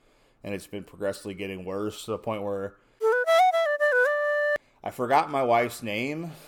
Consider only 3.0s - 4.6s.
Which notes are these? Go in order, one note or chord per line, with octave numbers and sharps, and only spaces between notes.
A4
B4
E5
F#5
E5
D5
D5
B4
D5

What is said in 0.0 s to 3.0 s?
and it's been progressively getting worse to the point where